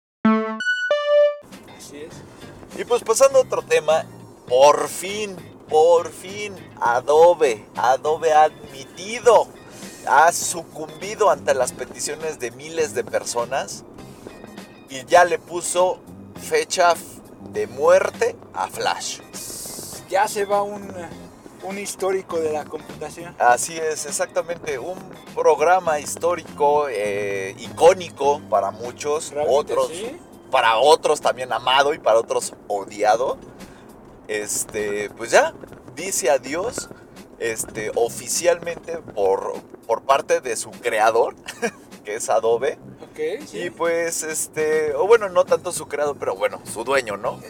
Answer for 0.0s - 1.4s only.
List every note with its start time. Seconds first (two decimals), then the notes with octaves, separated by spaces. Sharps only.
0.25 A3
0.60 F#6
0.91 D5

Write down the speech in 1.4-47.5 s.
Así es. Y pues pasando a otro tema, por fin, por fin, Adobe, Adobe ha admitido, ha sucumbido ante las peticiones de miles de personas y ya le puso fecha de muerte a Flash. Ya se va un, un histórico de la computación. Así es, exactamente, un programa histórico, eh, icónico para muchos, Realmente otros, sí. para otros también amado y para otros odiado. Este, pues ya, dice adiós, este, oficialmente por, por parte de su creador, que es Adobe. Ok, sí. Y pues, este, o bueno, no tanto su creador, pero bueno, su dueño, ¿no?